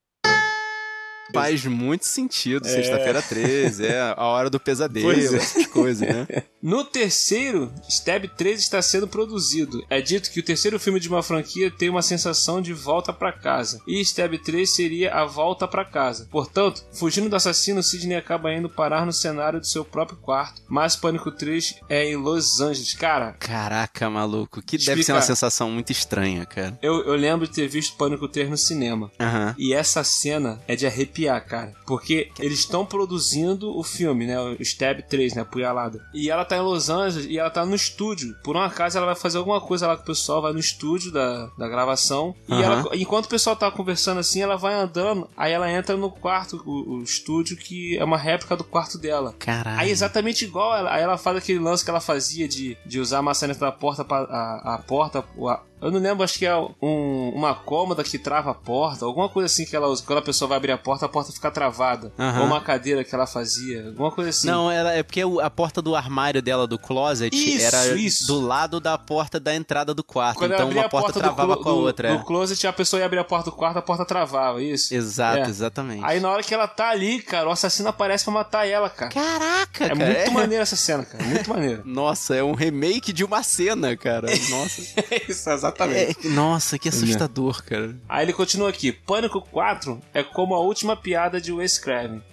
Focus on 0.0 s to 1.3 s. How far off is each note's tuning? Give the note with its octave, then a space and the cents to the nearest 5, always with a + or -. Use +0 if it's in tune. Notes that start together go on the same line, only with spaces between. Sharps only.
A4 -35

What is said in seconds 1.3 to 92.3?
Faz muito sentido. É. Sexta-feira 13, é a hora do pesadelo, Pois é. essas coisas, né? No terceiro, Stab 3 está sendo produzido. É dito que o terceiro filme de uma franquia tem uma sensação de volta pra casa. E Stab 3 seria a volta pra casa. Portanto, fugindo do assassino, Sidney acaba indo parar no cenário do seu próprio quarto. Mas Pânico 3 é em Los Angeles. Cara, Caraca, maluco. Que deve ser uma sensação muito estranha, cara. eu, eu lembro de ter visto Pânico 3 no cinema. Aham. E essa cena é de arrepiar, cara. Porque eles estão produzindo o filme, né? O Stab 3, né? A punhalada. E ela tá em Los Angeles e ela tá no estúdio. Por um acaso ela vai fazer alguma coisa lá com o pessoal, vai no estúdio da, da gravação. E Aham. ela, enquanto o pessoal tá conversando assim, ela vai andando. Aí ela entra no quarto, o, o estúdio, que é uma réplica do quarto dela. Caralho. Aí exatamente igual, ela, aí ela faz aquele lance que ela fazia de, de usar a maçaneta da porta para a, a porta. o- a- eu não lembro, acho que é um- uma cômoda que trava a porta, alguma coisa assim que ela usa. Quando a pessoa vai abrir a porta, a porta fica travada. Aham. Ou uma cadeira que ela fazia, alguma coisa assim. Não, ela, é porque a porta do armário dela, do closet, Isso, era isso. do lado da porta da entrada do quarto. Quando então uma a porta, porta travava do, com a do- outra. é. do closet, a pessoa ia abrir a porta do quarto, a porta travava, isso. Exato, É. exatamente. Aí na hora que ela tá ali, cara, o assassino aparece pra matar ela, cara. Caraca, É cara. muito é- maneiro essa cena, cara. Muito maneiro. Nossa, é um remake de uma cena, cara. Nossa. Isso, exatamente. É, nossa, que assustador, cara. Aí ele continua aqui: Pânico 4 é como a última piada de Wes Craven.